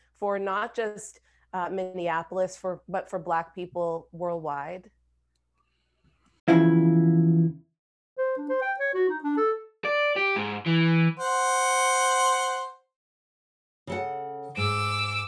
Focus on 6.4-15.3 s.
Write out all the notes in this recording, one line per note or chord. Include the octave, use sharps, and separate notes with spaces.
E2 C#3 F3 E4
C5
D4
C5
G5
C#5
F#4
D#4
D4
A4
D5
G4
G#2
E3
C5 F#5
C#3 A4 F#5
G#2 D6 E6